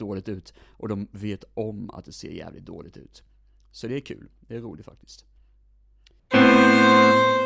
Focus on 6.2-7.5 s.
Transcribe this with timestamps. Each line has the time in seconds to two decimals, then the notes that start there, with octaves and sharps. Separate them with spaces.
6.34 A2 B3 C4 C5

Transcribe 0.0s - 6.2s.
dåligt ut. Och de vet om att det ser jävligt dåligt ut. Så det är kul, det är roligt faktiskt.